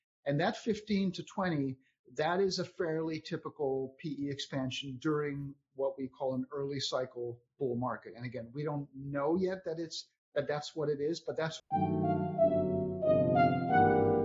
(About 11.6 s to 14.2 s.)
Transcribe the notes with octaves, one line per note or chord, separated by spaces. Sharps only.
G2 D#3 F#3 A3 G5
F5
G1 F#2 D3 F#3 E5
G1 F2 C3 F3 D#5
F5
G#1 G2 E3 G3 A#3 F#5